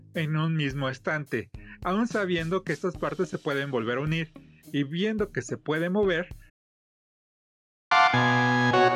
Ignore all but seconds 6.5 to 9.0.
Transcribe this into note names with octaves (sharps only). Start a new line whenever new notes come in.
F5 F#5 A5 C6 D6
B2 G#5
F#4 C#5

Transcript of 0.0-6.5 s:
en un mismo estante, aún sabiendo que estas partes se pueden volver a unir y viendo que se puede mover,